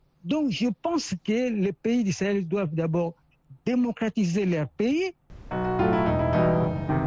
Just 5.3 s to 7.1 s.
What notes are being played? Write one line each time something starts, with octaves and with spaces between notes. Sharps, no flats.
B1 F#4
F#4
A2 F#3 A3 F4
E4
E1 D#4
E4
E2 B2 G3 D#4
F#1
C3 D#3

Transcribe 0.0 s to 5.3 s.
Donc, je pense que les pays d'Israël doivent d'abord démocratiser leur pays